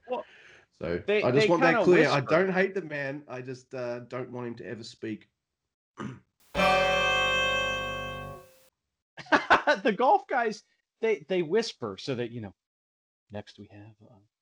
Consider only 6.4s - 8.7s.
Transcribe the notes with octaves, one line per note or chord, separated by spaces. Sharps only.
G1 C#3 F#3 C5 D5